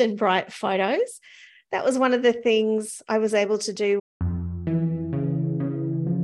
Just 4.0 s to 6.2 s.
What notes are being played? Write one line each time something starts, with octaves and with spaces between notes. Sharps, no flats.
F2
E3
C#3
C#3
F3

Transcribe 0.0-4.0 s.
and bright photos. That was one of the things I was able to do